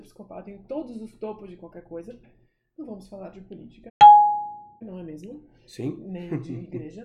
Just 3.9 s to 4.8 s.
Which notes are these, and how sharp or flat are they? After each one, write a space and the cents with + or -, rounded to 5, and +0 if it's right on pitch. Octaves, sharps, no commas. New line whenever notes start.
G#5 +5